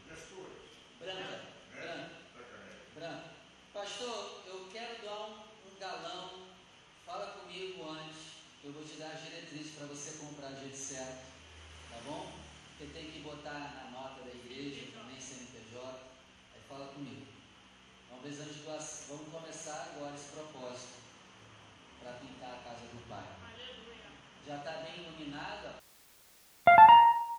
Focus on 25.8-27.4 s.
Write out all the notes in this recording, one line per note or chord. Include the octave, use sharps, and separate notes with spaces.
F5
A5
A#5